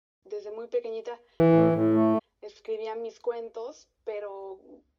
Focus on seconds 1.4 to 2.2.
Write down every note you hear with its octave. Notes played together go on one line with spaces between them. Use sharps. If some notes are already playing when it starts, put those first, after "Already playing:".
Already playing: E3
A2
A2
A3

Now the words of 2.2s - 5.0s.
escribía mis cuentos, pero